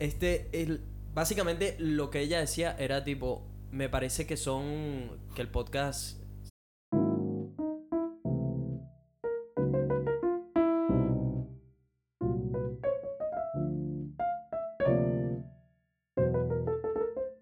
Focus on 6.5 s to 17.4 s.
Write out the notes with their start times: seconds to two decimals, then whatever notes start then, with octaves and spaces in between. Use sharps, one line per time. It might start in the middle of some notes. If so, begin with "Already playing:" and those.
6.92 G#2 D#3 F#3 A#3 C#4 E4
7.59 D#4
7.92 E4
8.25 C#2 C3 E3 A3
9.24 A#4
9.57 C#2 C#3 F#3 A#3 D#4 B4
9.74 C5
9.90 B4
10.07 A#4
10.23 F4
10.56 E4
10.89 C2 B2 G3 C4 D#4
12.21 C2 A#2 F#3 F4
12.54 B4
12.83 C#5
12.87 C5
13.03 C#5
13.20 D#5
13.32 F5
13.37 E5
13.53 D2 D3 F3
14.19 F5
14.53 E5
14.80 C#5
14.85 D2 C3 F3 A#3 D5
16.17 E2 B2 F#3 C5
16.34 B4
16.50 A#4
16.67 A4
16.84 A4
16.96 A4
17.00 A#4
17.17 C5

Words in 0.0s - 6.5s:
este, el, básicamente lo que ella decía era tipo, me parece que son, que el podcast,